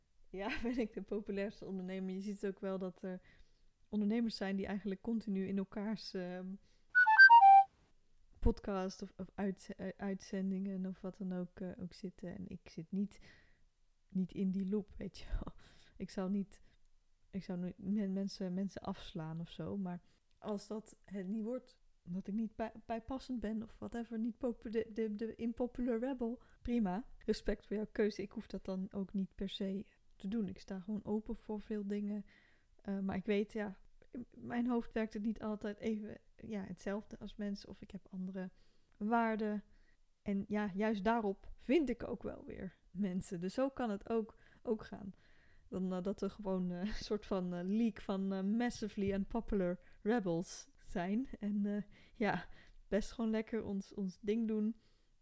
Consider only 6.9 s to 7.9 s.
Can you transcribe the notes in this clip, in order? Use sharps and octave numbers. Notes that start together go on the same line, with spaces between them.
F#6
A5
G6
A#5
G5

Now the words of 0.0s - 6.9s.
Ja, ben ik de populairste ondernemer. Je ziet ook wel dat er ondernemers zijn die eigenlijk continu in elkaars uh,